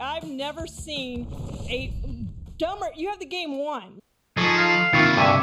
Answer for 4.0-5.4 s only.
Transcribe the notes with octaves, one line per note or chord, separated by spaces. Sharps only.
F3 D#4 G#4 A4 C#6
F5
C3 D#3 A#3 E4 F4 E5 C#6
G2 D3 G4 E5 G#5 C#6 D6